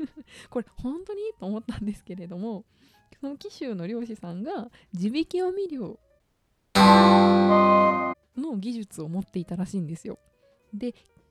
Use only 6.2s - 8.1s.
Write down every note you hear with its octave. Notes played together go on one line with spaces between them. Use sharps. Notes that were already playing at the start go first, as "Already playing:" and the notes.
G2 F3 C4 D4 E4
D#5 C6